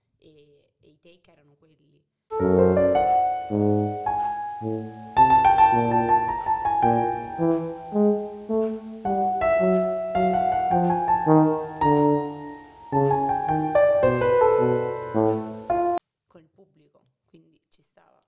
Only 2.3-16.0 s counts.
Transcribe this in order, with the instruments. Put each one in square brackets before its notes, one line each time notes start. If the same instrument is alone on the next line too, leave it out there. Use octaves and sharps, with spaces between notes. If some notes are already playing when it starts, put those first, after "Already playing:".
Already playing: [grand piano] A4
[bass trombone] F#2 [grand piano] A#4
[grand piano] C5
D5
F#5
[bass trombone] G#2
[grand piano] G#5
[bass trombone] A2
[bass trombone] C3 [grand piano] A5
[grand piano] A5
G5
A5
[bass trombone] A#2
[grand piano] A5
A5
A#5
A5
G#5
[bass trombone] A#2 [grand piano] G5
[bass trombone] E3
G#3
A3
[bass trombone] G3 [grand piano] F#5
[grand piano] E5
[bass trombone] F#3
[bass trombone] F#3 [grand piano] F5
[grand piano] F#5
F#5
[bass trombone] F3 [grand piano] G5
[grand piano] G#5
A5
[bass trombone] D#3
[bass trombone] D3 [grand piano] A#5
[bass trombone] C#3 [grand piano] A5
[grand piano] G#5
G5
[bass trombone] D#3 [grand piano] G5
[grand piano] D5
[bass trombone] B2 [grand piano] C5
[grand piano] B4
A4
[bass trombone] B2
A2
[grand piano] F4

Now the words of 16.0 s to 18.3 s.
con il pubblico, quindi ci stava.